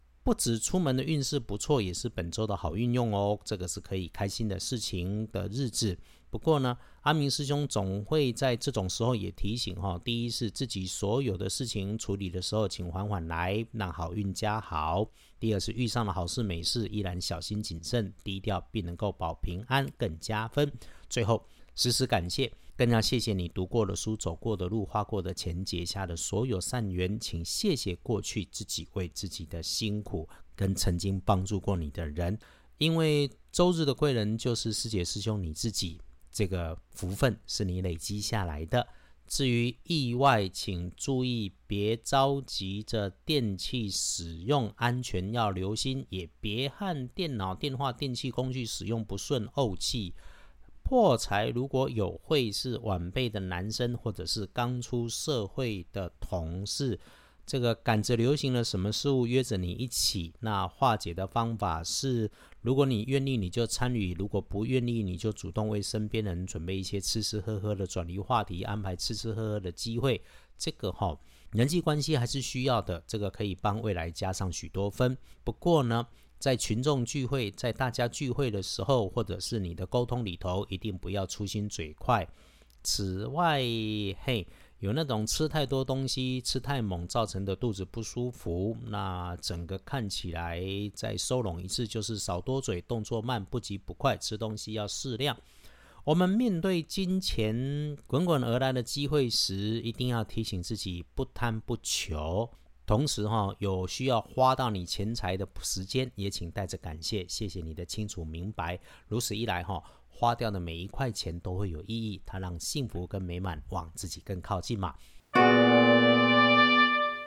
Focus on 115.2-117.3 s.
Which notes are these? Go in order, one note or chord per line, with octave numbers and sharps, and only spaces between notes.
A#2 B3 F#4 G#4 D5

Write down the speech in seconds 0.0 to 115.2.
不止出门的运势不错，也是本周的好运用哦。这个是可以开心的事情的日子。不过呢，阿明师兄总会在这种时候也提醒哈：第一是自己所有的事情处理的时候，请缓缓来，让好运加好；第二是遇上了好事美事，依然小心谨慎、低调，并能够保平安，更加分。最后，时时感谢。更要谢谢你读过的书、走过的路、花过的钱、结下的所有善缘，请谢谢过去自己为自己的辛苦，跟曾经帮助过你的人，因为周日的贵人就是师姐师兄你自己，这个福分是你累积下来的。至于意外，请注意别着急着电器使用安全要留心，也别和电脑、电话、电器工具使用不顺怄气。破财如果有会是晚辈的男生，或者是刚出社会的同事，这个赶着流行了什么事物约着你一起，那化解的方法是，如果你愿意你就参与，如果不愿意你就主动为身边人准备一些吃吃喝喝的转移话题，安排吃吃喝喝的机会，这个哈人际关系还是需要的，这个可以帮未来加上许多分。不过呢。在群众聚会，在大家聚会的时候，或者是你的沟通里头，一定不要粗心嘴快。此外，嘿，有那种吃太多东西、吃太猛造成的肚子不舒服，那整个看起来再收拢一次就是少多嘴，动作慢，不急不快，吃东西要适量。我们面对金钱滚滚而来的机会时，一定要提醒自己不贪不求。同时哈，有需要花到你钱财的时间，也请带着感谢，谢谢你的清楚明白。如此一来哈，花掉的每一块钱都会有意义，它让幸福跟美满往自己更靠近嘛。